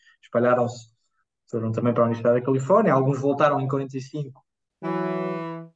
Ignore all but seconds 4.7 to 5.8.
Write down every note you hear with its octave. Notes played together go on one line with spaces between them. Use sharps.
E3 F#3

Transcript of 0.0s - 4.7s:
espalharam-se, foram também para a Universidade da Califórnia, alguns voltaram em 45